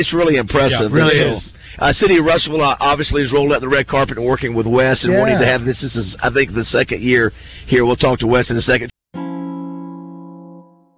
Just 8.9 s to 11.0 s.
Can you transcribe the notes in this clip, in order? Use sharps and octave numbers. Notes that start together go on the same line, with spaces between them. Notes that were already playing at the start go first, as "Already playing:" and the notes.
F3 C#4 E4 A5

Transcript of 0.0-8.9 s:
it. It's really impressive. Yeah, it really And is. Uh, City of Russellville uh, obviously has rolled out the red carpet and working with Wes and Yeah. wanting to have this. This is, I think, the second year here. We'll talk to Wes in a second.